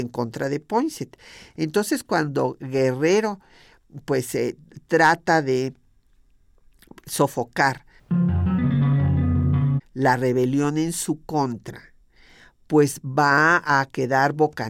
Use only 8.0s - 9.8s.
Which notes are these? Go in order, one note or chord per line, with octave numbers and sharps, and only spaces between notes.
C#3 F3
F2
F3
F2 F#3
B3
C#3
A#3
C#3 B3
C#4
F2
F2 B3
C#3
C#3